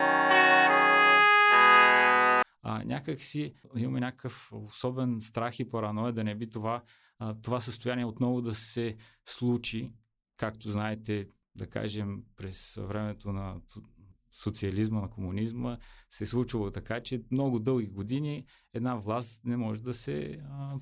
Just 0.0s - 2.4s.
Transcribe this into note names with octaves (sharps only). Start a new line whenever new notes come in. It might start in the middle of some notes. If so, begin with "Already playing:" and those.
Already playing: D#3 F#3 C#4
F#4
G#4
B2 G#3 B3